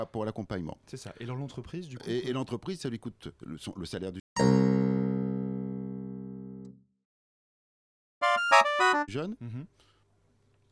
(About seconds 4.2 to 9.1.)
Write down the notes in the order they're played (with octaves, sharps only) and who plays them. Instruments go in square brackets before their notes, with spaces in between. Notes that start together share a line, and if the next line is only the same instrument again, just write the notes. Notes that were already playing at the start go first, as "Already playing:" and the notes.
[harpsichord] C2 A#5
[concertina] D5 F5 C6
F6
C#5 E5 G#5 A#5 D6 D#6
D5
F#4 B5 D#6
D4